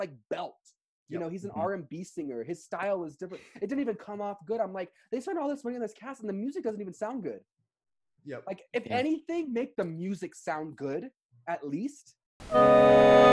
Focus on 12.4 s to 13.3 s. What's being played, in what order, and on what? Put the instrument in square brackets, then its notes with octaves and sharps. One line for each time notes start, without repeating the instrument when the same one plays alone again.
[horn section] C#3 G#3 B3 D#5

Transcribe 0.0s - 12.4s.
like belt. You Yep. know, he's an Mhm. R and B singer. His style is different. It didn't even come off good. I'm like, they spent all this money on this cast, and the music doesn't even sound good. Yep. Like, if Yeah. anything, make the music sound good at least.